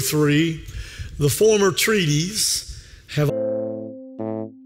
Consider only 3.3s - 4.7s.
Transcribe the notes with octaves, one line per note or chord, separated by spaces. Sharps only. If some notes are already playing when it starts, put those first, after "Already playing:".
Already playing: A2 C4
A2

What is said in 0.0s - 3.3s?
3 the former treatise have